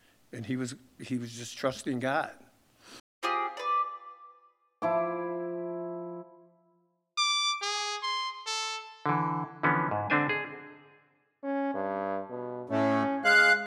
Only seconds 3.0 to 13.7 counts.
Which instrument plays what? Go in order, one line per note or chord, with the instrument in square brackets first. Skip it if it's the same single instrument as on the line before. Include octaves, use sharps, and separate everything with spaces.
[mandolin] C4 F4 G4 G#4
B4 D5
[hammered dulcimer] F3 E4 D6
[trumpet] D6
G#4
C6
A4
[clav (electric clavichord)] D3 E3
D3 E3 F3 B3 C#4
G#2
D3 C4 D4 C5 G#5
G#4
[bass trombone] C#4
G2
B2
[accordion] A2 A3 [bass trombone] C#4
[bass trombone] G#3 [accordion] F5 F#6